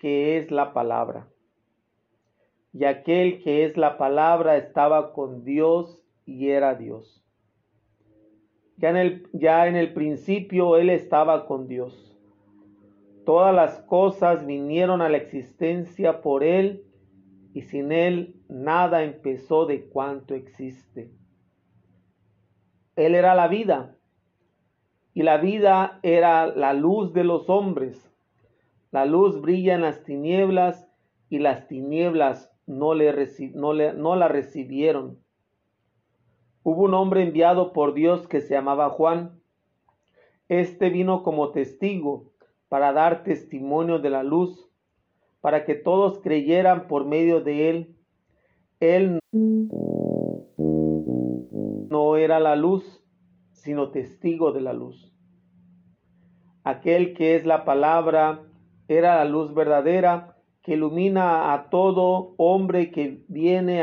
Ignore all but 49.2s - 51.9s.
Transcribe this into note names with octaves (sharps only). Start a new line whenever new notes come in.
A3
E1
D#2
B1
G#1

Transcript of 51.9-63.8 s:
no era la luz, sino testigo de la luz. Aquel que es la palabra era la luz verdadera que ilumina a todo hombre que viene